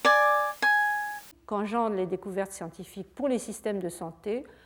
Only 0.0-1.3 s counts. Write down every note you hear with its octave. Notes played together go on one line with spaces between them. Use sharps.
D5 G#5
G#5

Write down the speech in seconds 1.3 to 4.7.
qu'engendrent les découvertes scientifiques pour les systèmes de santé,